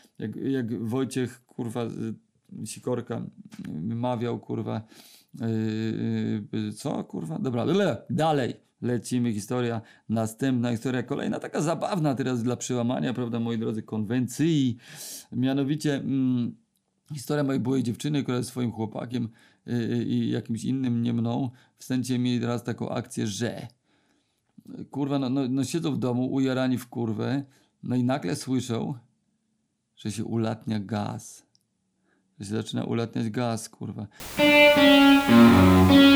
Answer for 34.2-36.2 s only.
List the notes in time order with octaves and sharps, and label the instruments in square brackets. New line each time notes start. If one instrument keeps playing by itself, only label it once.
[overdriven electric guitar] D4
C#4
A#2
F#2
C#4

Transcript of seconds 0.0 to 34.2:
Jak, jak Wojciech, kurwa, Sikorka mawiał, kurwa, yy, co, kurwa? Dobra, dalej lecimy, historia następna, historia kolejna, taka zabawna teraz dla przełamania, prawda, moi drodzy, konwencji, mianowicie mm, historia mojej byłej dziewczyny, która jest swoim chłopakiem yy, i jakimś innym, nie mną, w sensie mieli teraz taką akcję, że kurwa, no, no, no siedzą w domu, ujarani w kurwę, no i nagle słyszą, że się ulatnia gaz że się zaczyna ulatniać gaz, kurwa.